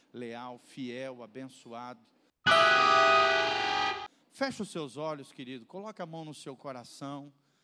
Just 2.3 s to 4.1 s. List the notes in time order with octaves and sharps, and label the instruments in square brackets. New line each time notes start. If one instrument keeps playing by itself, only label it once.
[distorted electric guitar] G4 G#4 [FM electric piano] E5 D6 F#6 [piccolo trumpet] D#6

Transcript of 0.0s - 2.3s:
leal, fiel, abençoado?